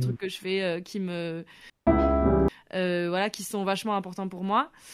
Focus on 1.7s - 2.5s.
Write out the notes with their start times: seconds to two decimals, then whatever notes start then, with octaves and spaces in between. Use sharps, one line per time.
1.87 C#2 E4
2.22 C#3 E3 G3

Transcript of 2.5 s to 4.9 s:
euh, voilà, qui sont vachement importants pour moi.